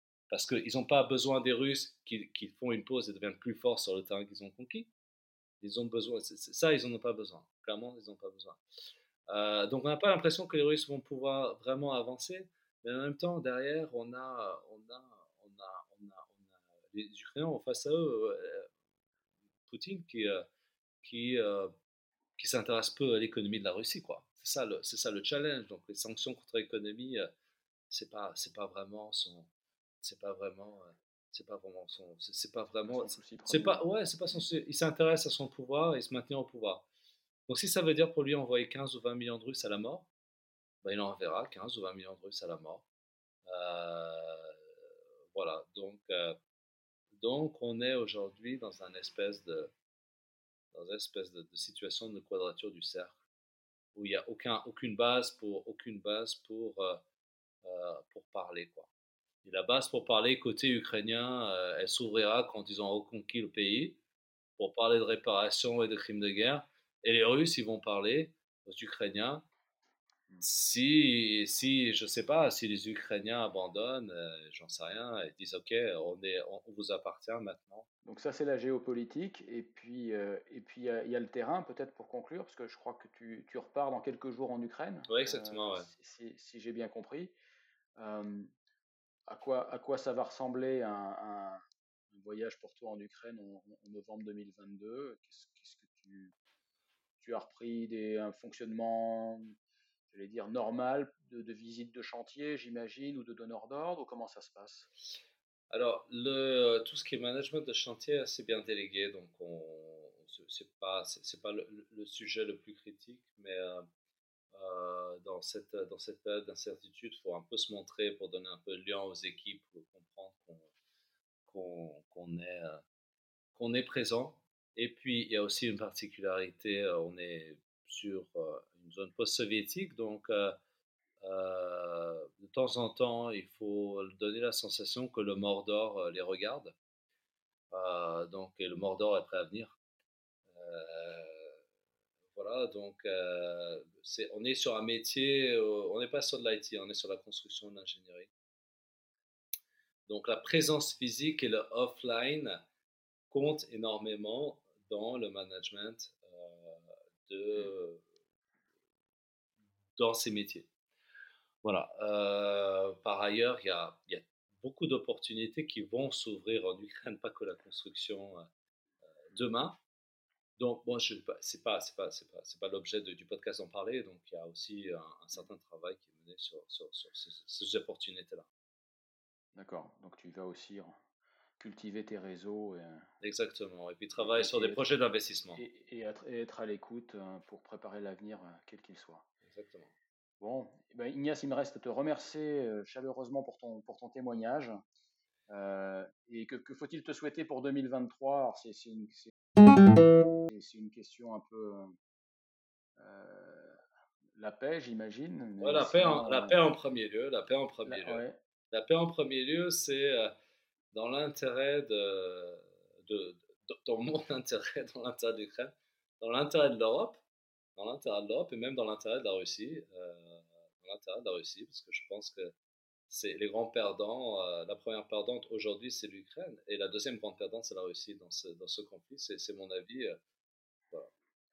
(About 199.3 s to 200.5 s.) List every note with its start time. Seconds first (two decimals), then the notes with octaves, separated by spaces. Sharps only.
199.57 G#3
199.67 C#4
199.77 G3
199.86 A2
199.96 E3